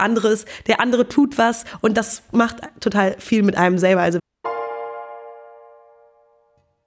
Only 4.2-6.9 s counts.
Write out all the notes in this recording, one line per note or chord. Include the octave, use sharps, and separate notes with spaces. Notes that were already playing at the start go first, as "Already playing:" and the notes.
A#4 D5 F5 G#5 C6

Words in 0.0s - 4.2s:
andere ist, der andere tut was und das macht total viel mit einem selber. Also